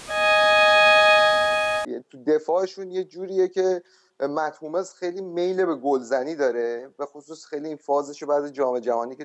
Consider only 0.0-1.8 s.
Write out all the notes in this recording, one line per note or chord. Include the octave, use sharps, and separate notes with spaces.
D#5 G#5